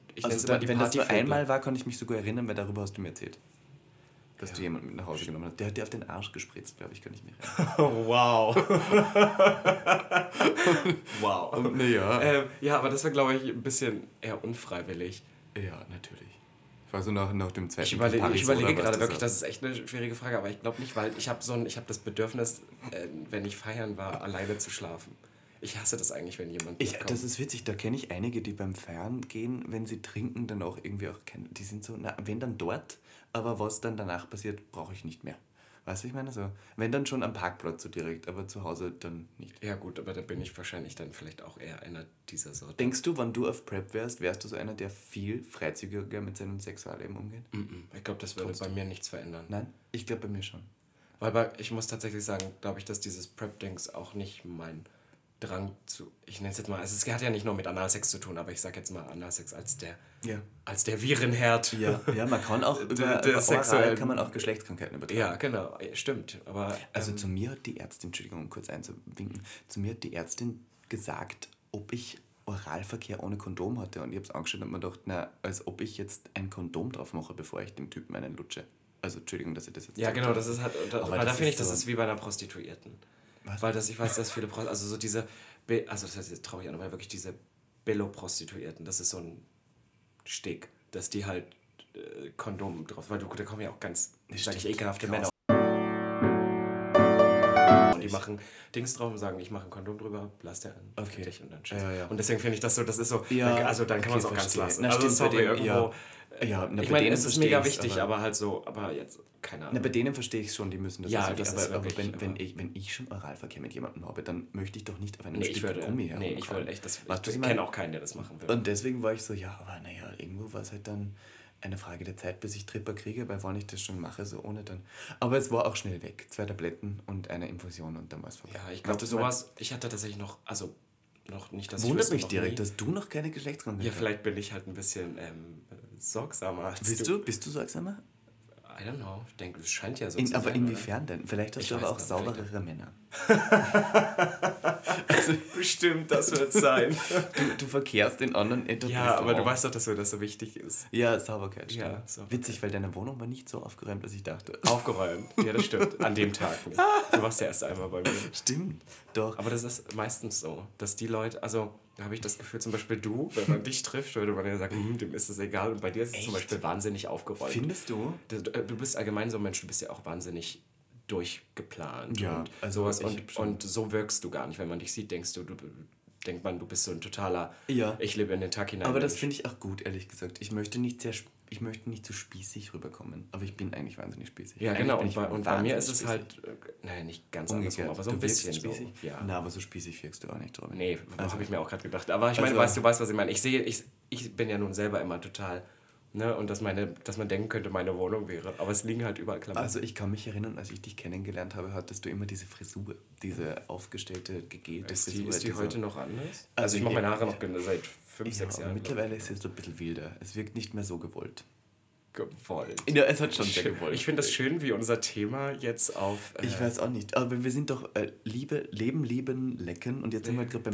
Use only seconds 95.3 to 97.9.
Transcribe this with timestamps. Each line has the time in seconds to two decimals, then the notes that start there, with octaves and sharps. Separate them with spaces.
95.49 A2 F#3 D5
96.22 A2 F#3
96.95 A2 F#3 D5
97.19 D5
97.43 D5
97.56 F#5
97.67 A2 F#3 E5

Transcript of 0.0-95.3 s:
Ich Also nenne es da, immer die wenn das nur einmal war, konnte ich mich sogar erinnern, weil darüber hast du mir erzählt. Dass Ja. du jemanden mit nach Hause genommen hast. Der hat dir auf den Arsch gespritzt, glaube ich, kann ich mich erinnern. Wow. wow. naja. Ähm, ja, aber das war, glaube ich, ein bisschen eher unfreiwillig. ja, natürlich. Ich war so nach, nach dem zweiten Ich überlege, Paris ich überlege gerade das wirklich, das ist echt eine schwierige Frage, aber ich glaube nicht, weil ich habe so ein, ich habe das Bedürfnis, äh, wenn ich feiern war, alleine zu schlafen. Ich hasse das eigentlich, wenn jemand Ich, das ist witzig, da kenne ich einige, die beim Feiern gehen, wenn sie trinken, dann auch irgendwie auch kennen. Die sind so, na, wenn dann dort, aber was dann danach passiert, brauche ich nicht mehr. Weißt du, ich meine? So, wenn dann schon am Parkplatz so direkt, aber zu Hause dann nicht. ja gut, aber da bin ich wahrscheinlich dann vielleicht auch eher einer dieser Sorte. Denkst du, wenn du auf Prep wärst, wärst du so einer, der viel freizügiger mit seinem Sexualleben umgeht? Mhm. Ich glaube, das würde bei mir nichts verändern. Nein? Ich glaube bei mir schon. Weil bei, ich muss tatsächlich sagen, glaube ich, dass dieses Prep-Dings auch nicht mein Drang zu, ich nenne es jetzt mal, also es hat ja nicht nur mit Analsex zu tun, aber ich sage jetzt mal Analsex als der, Ja. als der Virenherd. Ja, ja man kann auch über, Der- der sexuellen- kann man auch Geschlechtskrankheiten übertragen. Ja, genau, stimmt. Aber Also ähm, zu mir hat die Ärztin, Entschuldigung, um kurz einzuwinken, zu mir hat die Ärztin gesagt, ob ich Oralverkehr ohne Kondom hatte. Und ich habe es angeschaut und mir gedacht, na, als ob ich jetzt ein Kondom drauf mache, bevor ich dem Typen einen lutsche. Also Entschuldigung, dass ich das jetzt Ja, genau, das ist halt, da, Aber weil da das finde ich, das so- ist wie bei einer Prostituierten. Was? Weil das, ich weiß, dass viele, Pro also so diese, Be also das heißt jetzt traurig an, aber wirklich diese Billo-Prostituierten, das ist so ein Steg, dass die halt äh, Kondom drauf, weil du, da kommen ja auch ganz, Das sag ich, ekelhafte Männer